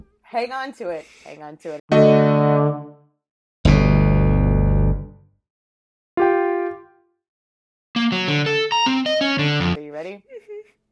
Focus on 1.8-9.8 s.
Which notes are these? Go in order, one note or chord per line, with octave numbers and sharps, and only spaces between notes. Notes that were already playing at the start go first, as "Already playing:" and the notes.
D3 A3 F#4 D#5
G1 D2 B2
F4 G4 G5
A#3
F#3
D3
A4
A#5
C4
D#5
C#4
D3
F2